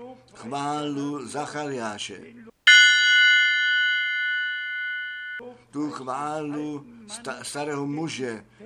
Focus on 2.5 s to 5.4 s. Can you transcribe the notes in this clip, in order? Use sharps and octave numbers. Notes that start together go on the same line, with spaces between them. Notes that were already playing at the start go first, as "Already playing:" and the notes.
F#6 A6 C7 F#7 G7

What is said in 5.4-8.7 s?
tu chválu sta- starého muže,